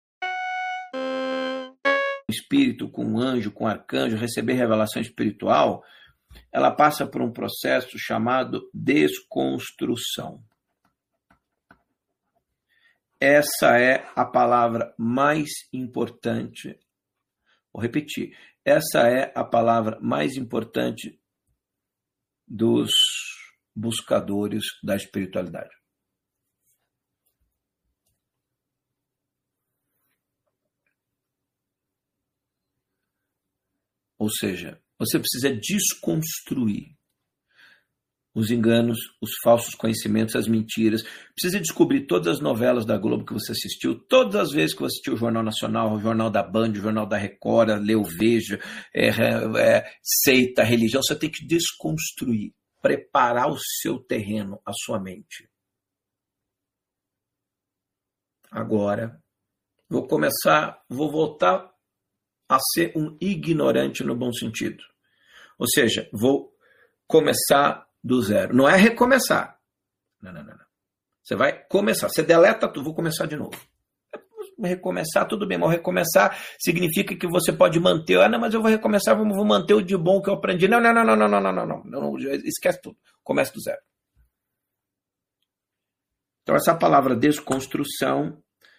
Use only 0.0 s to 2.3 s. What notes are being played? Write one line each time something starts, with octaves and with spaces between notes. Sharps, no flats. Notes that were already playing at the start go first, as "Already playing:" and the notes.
F#5
C4
C#5